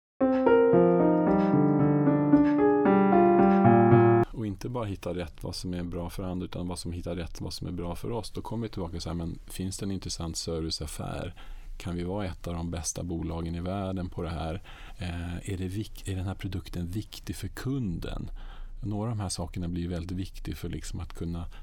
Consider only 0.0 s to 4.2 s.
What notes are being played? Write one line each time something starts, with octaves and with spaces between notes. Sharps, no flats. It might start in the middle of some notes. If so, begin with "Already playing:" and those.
C4
A#4
F3
D#4
G3
D3
D3
D4
D4
G#4
G3
F4
G3
A#2
A#2